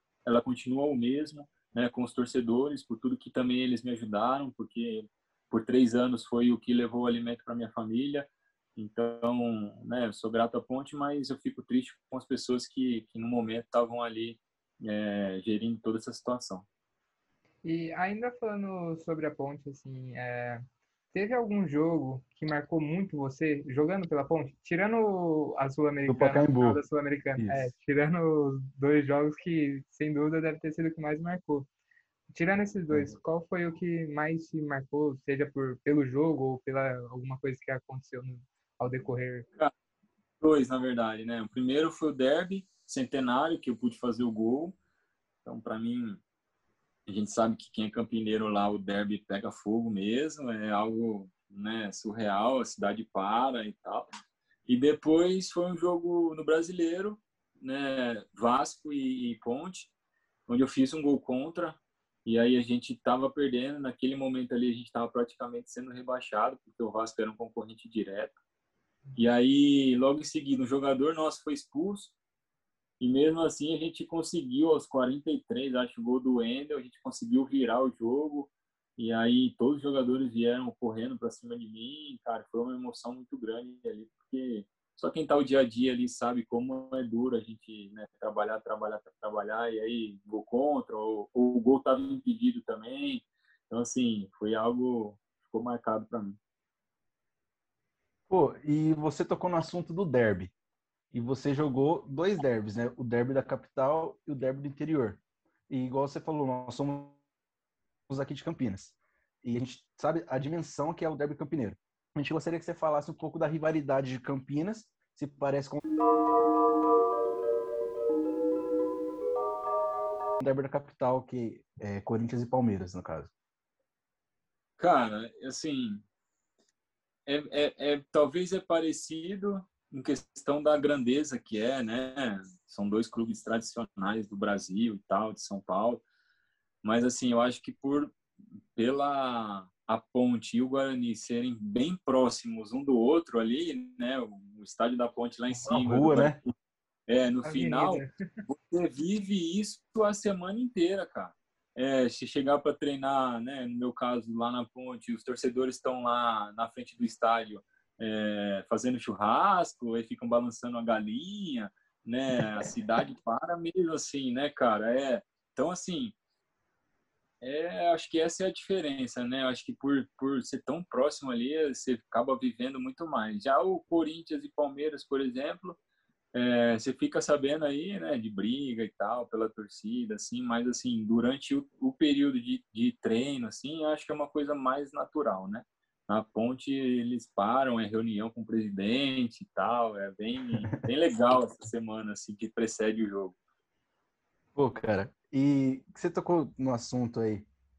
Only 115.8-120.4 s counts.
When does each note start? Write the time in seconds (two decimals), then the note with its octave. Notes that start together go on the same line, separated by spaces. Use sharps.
115.84 D#4
115.98 A#4 F5 B5 D6
116.12 D#4
116.26 A#4 F5 B5 D6
116.40 D#4
116.54 A#4 F5 B5 D6
116.69 D#4
116.82 A#4 F5 B5 D6
116.97 F#4
117.11 A#4 D5
117.25 F#4
117.38 A#4 D5
117.53 F#4
117.67 A#4 D5
117.81 F#4
117.95 A#4 D5
118.09 D#4
118.24 F#4 B4
118.37 D#4
118.52 F#4 B4
118.65 D#4
118.79 F#4 B4
118.93 D#4
119.08 F#4 B4
119.21 G#4
119.35 D#5 F#5 A#5 D6
119.49 G#4
119.64 D#5 F#5 A#5 D6
119.78 G#4
119.93 D#5 F#5 A#5 D6
120.07 G#4
120.20 D#5 F#5 A#5 D6